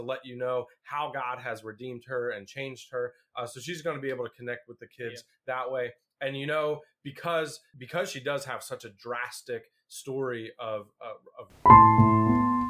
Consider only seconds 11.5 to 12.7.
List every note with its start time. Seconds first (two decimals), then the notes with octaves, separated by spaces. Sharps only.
11.66 B5
11.70 A2 A5 C6
11.98 A2
12.26 B3